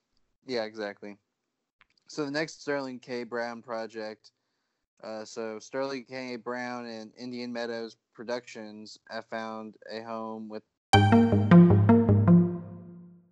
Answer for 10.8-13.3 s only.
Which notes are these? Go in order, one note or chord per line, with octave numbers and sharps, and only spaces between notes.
G#2 G5
A#3
G#2
F3
G#2
A#3
G#2
F3